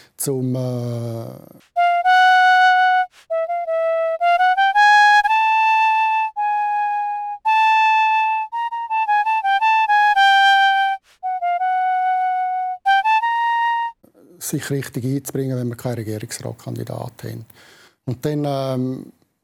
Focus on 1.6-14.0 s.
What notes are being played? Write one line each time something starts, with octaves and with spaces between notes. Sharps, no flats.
F5
F#5
E5
F5
E5
F5
F#5
G5
G#5
G#5
A5
G#5
A5
A#5
A#5
A5
G#5
A5
G5
A5
G#5
G5
F#5
F5
F#5
G5
A5
A#5